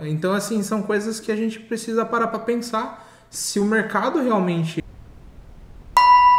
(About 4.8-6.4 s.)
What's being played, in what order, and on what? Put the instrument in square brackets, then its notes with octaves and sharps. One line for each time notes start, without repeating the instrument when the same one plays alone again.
[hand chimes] B5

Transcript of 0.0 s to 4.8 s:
Então, assim, são coisas que a gente precisa parar para pensar se o mercado realmente,